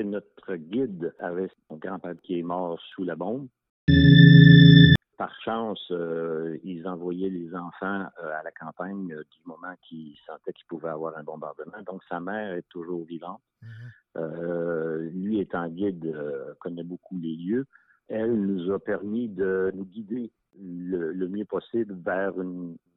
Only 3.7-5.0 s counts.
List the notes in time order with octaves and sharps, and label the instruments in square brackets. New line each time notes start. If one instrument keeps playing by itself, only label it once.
[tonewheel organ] E2 C#3 A6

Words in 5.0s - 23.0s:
Par chance, euh, ils envoyaient les enfants euh, à la campagne euh, du moment qu'ils sentaient qu'ils pouvaient avoir un bombardement. Donc, sa mère est toujours vivante. Mm-hmm. lui, étant guide, connaît beaucoup les lieux. Elle nous a permis de nous guider le, le mieux possible vers une